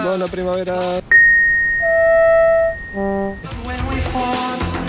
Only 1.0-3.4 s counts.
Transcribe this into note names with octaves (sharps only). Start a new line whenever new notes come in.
A#6
E5
G3